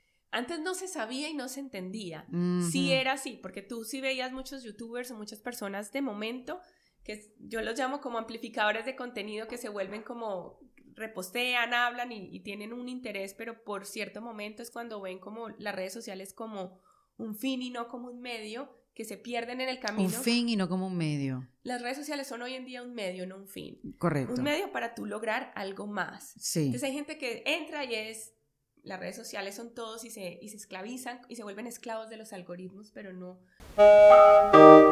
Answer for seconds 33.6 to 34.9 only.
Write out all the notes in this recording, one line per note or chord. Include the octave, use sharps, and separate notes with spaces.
G#3
G5 D#6 E6
D#3 G4 D5 D6 D#6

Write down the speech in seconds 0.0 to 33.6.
Antes no se sabía y no se entendía. Sí era así, porque tú sí veías muchos youtubers o muchas personas de momento que yo los llamo como amplificadores de contenido que se vuelven como repostean, hablan y, y tienen un interés, pero por cierto momento es cuando ven como las redes sociales como un fin y no como un medio que se pierden en el camino. Un fin y no como un medio. Las redes sociales son hoy en día un medio, no un fin. Correcto. Un medio para tú lograr algo más. Sí. Entonces hay gente que entra y es, las redes sociales son todos y se, y se esclavizan y se vuelven esclavos de los algoritmos, pero no,